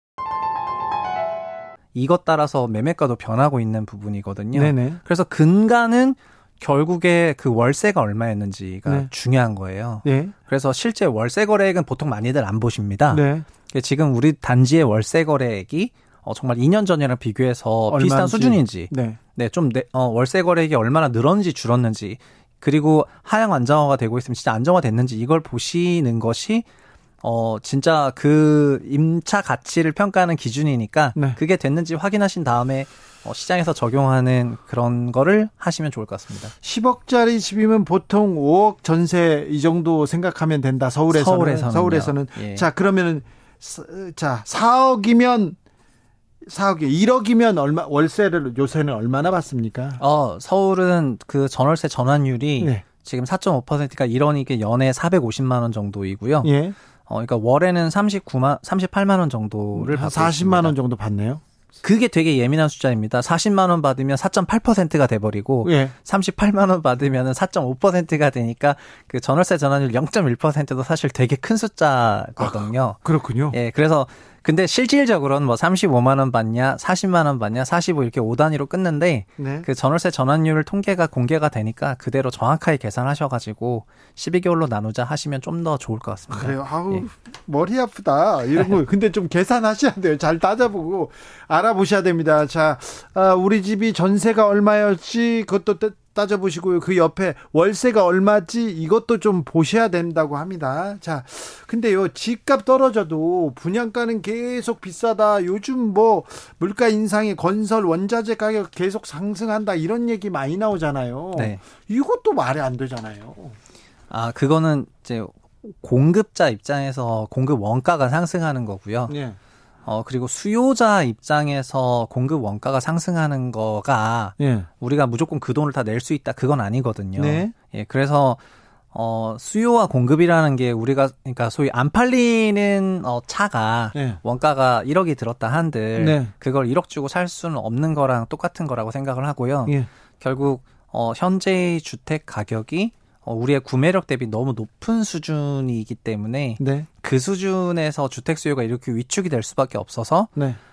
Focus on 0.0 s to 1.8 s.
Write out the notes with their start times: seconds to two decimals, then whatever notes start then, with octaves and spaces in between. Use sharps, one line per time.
0.18 C6
0.26 A5
0.31 C6
0.42 A5
0.56 G#5
0.67 C6
0.80 A5
0.92 G#5
1.04 F#5
1.16 E5